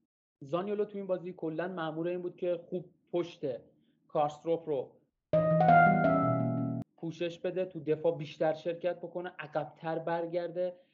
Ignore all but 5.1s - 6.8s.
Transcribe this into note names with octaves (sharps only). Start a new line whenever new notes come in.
E3 D#5
E3
F#5
B3 F5
G3
C#4 E5
B2
A#3
C#4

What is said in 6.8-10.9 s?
پوشش بده تو دفاع بیشتر شرکت بکنه عقبتر برگرده.